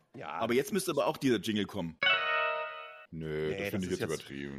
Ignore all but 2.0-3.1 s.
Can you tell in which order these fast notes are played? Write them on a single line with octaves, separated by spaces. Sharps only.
C#5 F#5 E5 A#4 D#5